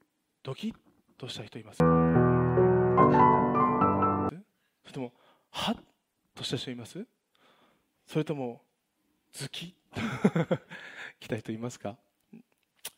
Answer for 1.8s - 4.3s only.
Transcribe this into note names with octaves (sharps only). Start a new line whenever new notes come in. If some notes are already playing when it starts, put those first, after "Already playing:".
Already playing: E2 B3 D6
B2
F#3
G1 C6
A5
B5
G1
D6
C6
G2 E6
E6